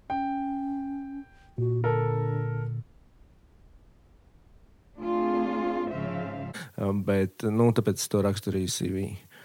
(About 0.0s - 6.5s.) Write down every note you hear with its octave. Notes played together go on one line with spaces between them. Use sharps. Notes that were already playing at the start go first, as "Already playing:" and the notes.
C#4 G5
A#2 F#4
D3 A4 A#4
A3 C4 D4 F4 G#4
G#2 C#3 F3 C5 E5 F5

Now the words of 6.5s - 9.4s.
Um, bet, nu, tāpēc es to rakstu arī CV.